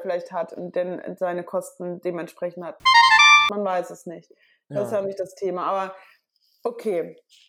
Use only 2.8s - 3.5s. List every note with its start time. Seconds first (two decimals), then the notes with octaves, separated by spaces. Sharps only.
2.86 C6
2.94 A#5
3.02 C6
3.10 A5
3.19 D6